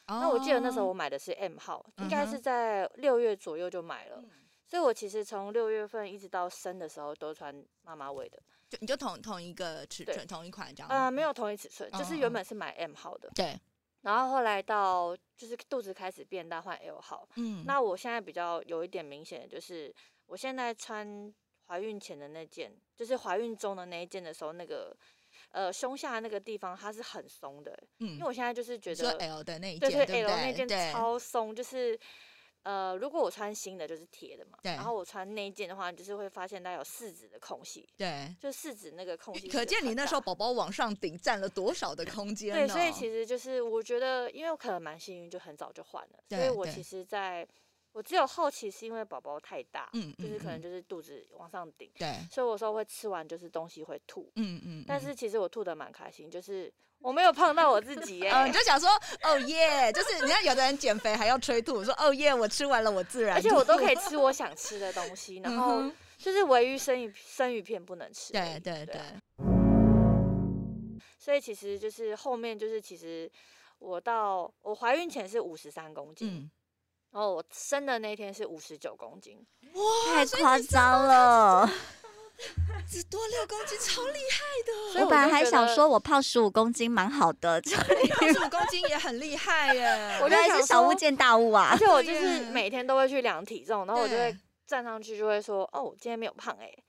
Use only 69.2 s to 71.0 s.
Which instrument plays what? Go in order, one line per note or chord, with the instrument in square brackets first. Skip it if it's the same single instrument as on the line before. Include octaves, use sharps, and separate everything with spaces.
[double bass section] A1 C#3 F#3